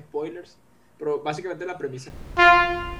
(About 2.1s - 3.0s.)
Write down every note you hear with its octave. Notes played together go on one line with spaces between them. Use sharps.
F4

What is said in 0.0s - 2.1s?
spoilers, pero básicamente la premisa